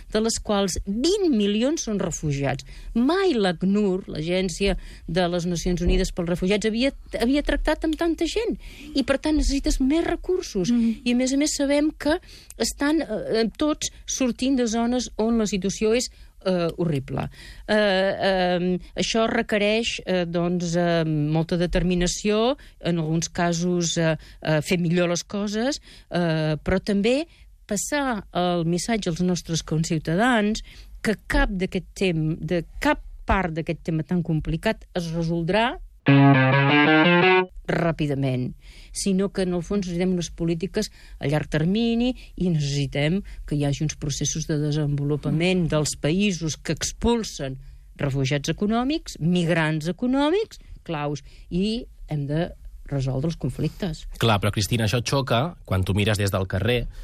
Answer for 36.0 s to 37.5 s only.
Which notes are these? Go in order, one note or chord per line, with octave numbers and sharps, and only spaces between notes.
C#3
C3
C#3
D3
D#3
F3
F#3